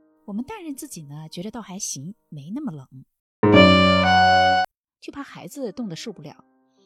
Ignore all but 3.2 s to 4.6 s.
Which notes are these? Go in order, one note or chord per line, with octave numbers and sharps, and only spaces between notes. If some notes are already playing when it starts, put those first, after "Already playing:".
G#2
F#2 D5
F#5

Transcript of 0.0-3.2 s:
我们大人自己呢觉得倒还行，没那么冷，